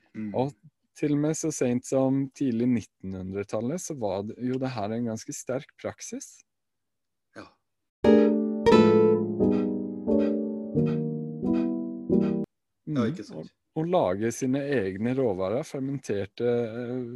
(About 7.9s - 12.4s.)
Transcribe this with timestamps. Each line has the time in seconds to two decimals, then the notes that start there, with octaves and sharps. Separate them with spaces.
8.04 A3 D4 G4 G#4 A#4
8.66 A#4
8.72 A2 F3 G#3 A4 B4
9.39 G3 B3 D#4 G#4
10.07 A3 D4 G4 A#4 C#5
10.75 D#3 F#3 A#3
11.42 G3 B3 E4
12.09 E3 G3 A#3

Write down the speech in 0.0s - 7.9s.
Mm. Og til og med så sent som tidlig 1900-tallet så var det jo det her en ganske sterk praksis. Ja.